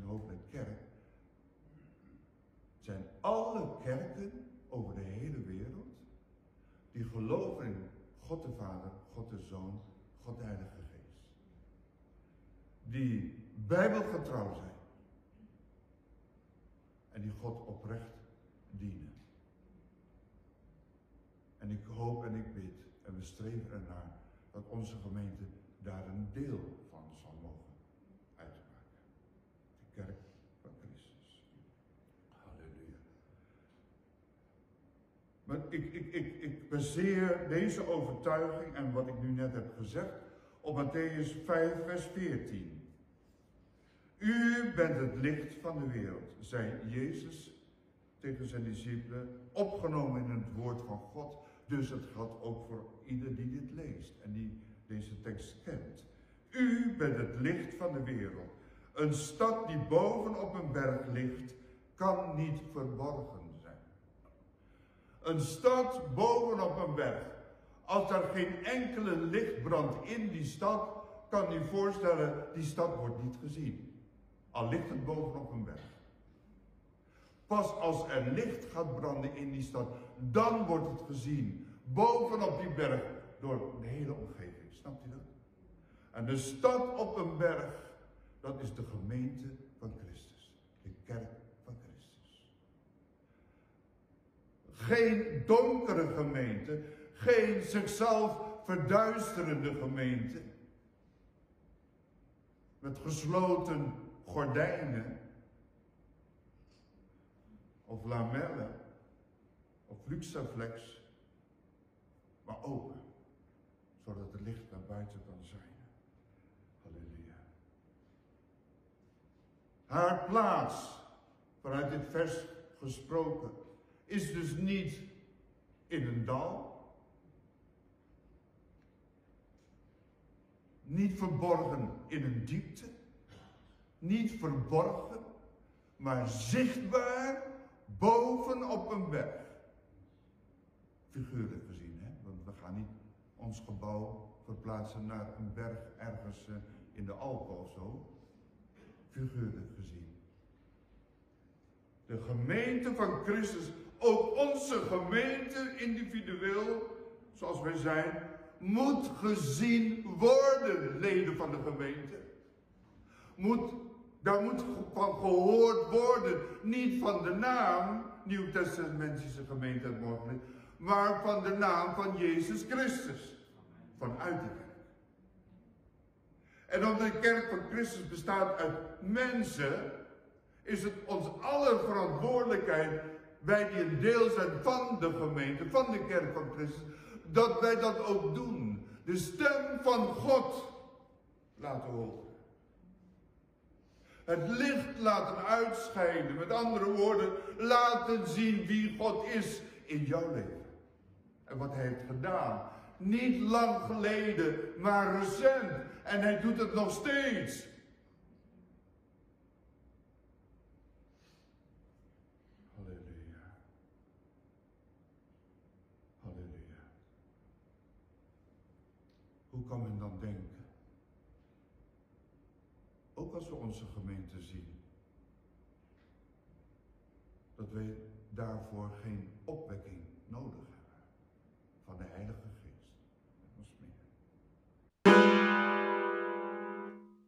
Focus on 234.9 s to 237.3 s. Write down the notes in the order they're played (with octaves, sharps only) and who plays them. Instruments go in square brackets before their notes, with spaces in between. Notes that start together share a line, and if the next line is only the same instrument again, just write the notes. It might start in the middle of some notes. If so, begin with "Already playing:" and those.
[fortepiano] G3 G#3 F4 B4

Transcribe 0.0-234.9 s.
hoofdletter kerk. Zijn alle kerken over de hele wereld. Die geloven in God de Vader, God de Zoon, God de Heilige Geest. Die bijbelgetrouw zijn. En die God oprecht dienen. En ik hoop en ik bid en we streven ernaar dat onze gemeente daar een deel van zal mogen uitmaken. De kerk van Christus. Halleluja. Maar ik, ik, ik, ik baseer deze overtuiging en wat ik nu net heb gezegd op Matthäus 5, vers 14. U bent het licht van de wereld, zei Jezus tegen zijn discipelen, opgenomen in het woord van God. Dus het geldt ook voor ieder die dit leest en die deze tekst kent. U bent het licht van de wereld. Een stad die bovenop een berg ligt, kan niet verborgen zijn. Een stad bovenop een berg. Als er geen enkele licht brandt in die stad, kan u voorstellen, die stad wordt niet gezien. Al ligt het bovenop een berg. Pas als er licht gaat branden in die stad, dan wordt het gezien. Bovenop die berg, door de hele omgeving. Snapt u dat? En de stad op een berg, dat is de gemeente van Christus. De kerk van Christus. Geen donkere gemeente, geen zichzelf verduisterende gemeente. Met gesloten gordijnen of lamellen of luxaflex, maar open, zodat het licht naar buiten kan zijn. Halleluja. Haar plaats, vanuit dit vers gesproken, is dus niet in een dal, niet verborgen in een diepte, niet verborgen, maar zichtbaar bovenop een berg. Figuurlijk gezien, hè? want we gaan niet ons gebouw verplaatsen naar een berg ergens eh, in de Alpen of zo. Figuurlijk gezien. De gemeente van Christus, ook onze gemeente individueel, zoals wij zijn, moet gezien worden, leden van de gemeente. Moet daar moet van gehoord worden. Niet van de naam Nieuw-Testamentische gemeente morgen, maar van de naam van Jezus Christus. Vanuit de kerk. En omdat de kerk van Christus bestaat uit mensen, is het ons aller verantwoordelijkheid, wij die een deel zijn van de gemeente, van de kerk van Christus, dat wij dat ook doen. De stem van God laten horen. Het licht laten uitschijnen. Met andere woorden, laten zien wie God is in jouw leven. En wat hij heeft gedaan. Niet lang geleden, maar recent. En hij doet het nog steeds. Halleluja. Halleluja. Hoe kan men dan denken? Ook als we onze gemeente zien. Dat wij daarvoor geen opwekking nodig. Van de Heilige Geest. Ons meer.